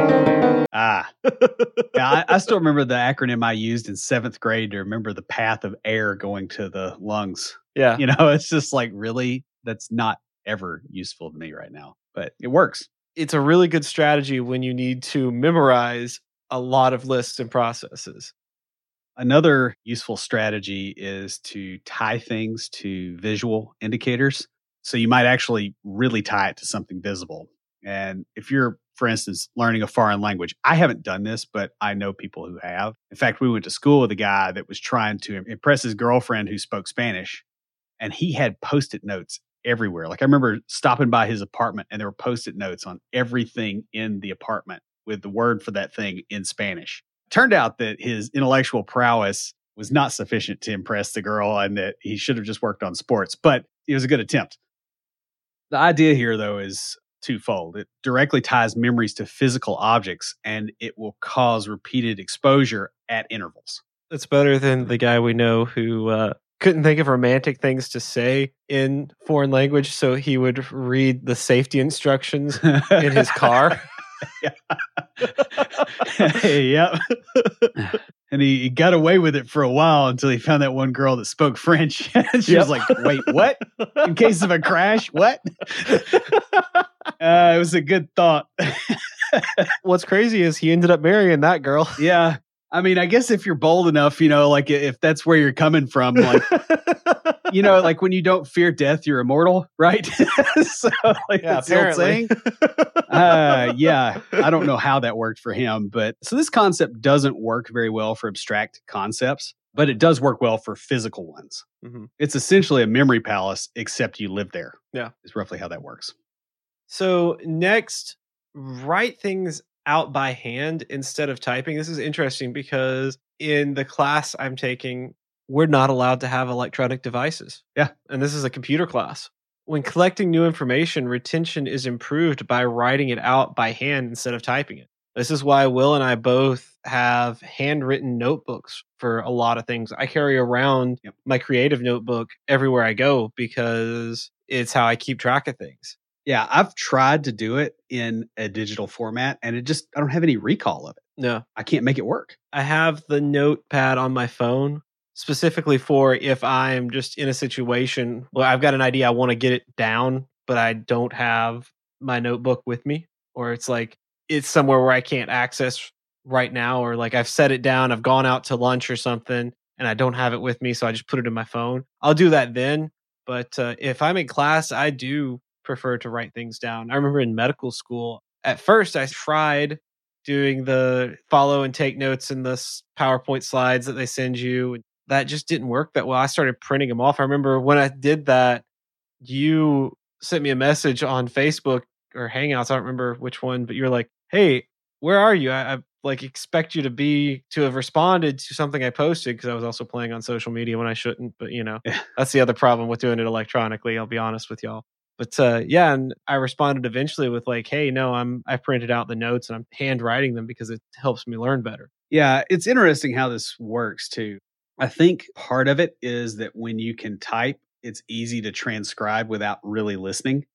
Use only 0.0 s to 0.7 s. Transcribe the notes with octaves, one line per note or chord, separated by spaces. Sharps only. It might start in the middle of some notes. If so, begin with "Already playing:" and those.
Already playing: D3 D#3 G3 C#4
C4
D#3 C4
B3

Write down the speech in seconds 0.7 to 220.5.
Ah, yeah, I, I still remember the acronym I used in seventh grade to remember the path of air going to the lungs. Yeah. You know, it's just like really, that's not ever useful to me right now, but it works. It's a really good strategy when you need to memorize a lot of lists and processes. Another useful strategy is to tie things to visual indicators. So you might actually really tie it to something visible. And if you're, for instance, learning a foreign language, I haven't done this, but I know people who have. In fact, we went to school with a guy that was trying to impress his girlfriend who spoke Spanish, and he had post it notes everywhere. Like I remember stopping by his apartment, and there were post it notes on everything in the apartment with the word for that thing in Spanish. Turned out that his intellectual prowess was not sufficient to impress the girl and that he should have just worked on sports, but it was a good attempt. The idea here, though, is twofold. It directly ties memories to physical objects and it will cause repeated exposure at intervals. It's better than the guy we know who uh, couldn't think of romantic things to say in foreign language, so he would read the safety instructions in his car. yep. and he, he got away with it for a while until he found that one girl that spoke French. she Yep. was like, wait, what? In case of a crash? What? Uh, it was a good thought. What's crazy is he ended up marrying that girl. yeah. I mean, I guess if you're bold enough, you know, like if that's where you're coming from, like, you know, like when you don't fear death, you're immortal, right? so, like, yeah, that's saying. uh, yeah, I don't know how that worked for him, but so this concept doesn't work very well for abstract concepts, but it does work well for physical ones. Mhm. It's essentially a memory palace, except you live there. Yeah. is roughly how that works. So next, write things out by hand instead of typing. This is interesting because in the class I'm taking, we're not allowed to have electronic devices. Yeah. And this is a computer class. When collecting new information, retention is improved by writing it out by hand instead of typing it. This is why Will and I both have handwritten notebooks for a lot of things. I carry around my creative notebook everywhere I go because it's how I keep track of things. Yeah, I've tried to do it in a digital format, and it just I don't have any recall of it. No. I can't make it work. I have the notepad on my phone specifically for if I'm just in a situation where I've got an idea, I want to get it down, but I don't have my notebook with me, or it's like it's somewhere where I can't access right now, or like I've set it down, I've gone out to lunch or something, and I don't have it with me, so I just put it in my phone. I'll do that then. But uh, if I'm in class, I do prefer to write things down. I remember in medical school, at first I tried doing the follow and take notes in the PowerPoint slides that they send you. That just didn't work that well. I started printing them off. I remember when I did that, you sent me a message on Facebook or Hangouts. I don't remember which one, but you were like, "Hey, where are you? I, I like expect you to be to have responded to something I posted because I was also playing on social media when I shouldn't. But you know, that's the other problem with doing it electronically. I'll be honest with y'all. But uh, yeah, and I responded eventually with like, "Hey, no, I'm I printed out the notes and I'm handwriting them because it helps me learn better." Yeah, it's interesting how this works too. I think part of it is that when you can type, it's easy to transcribe without really listening.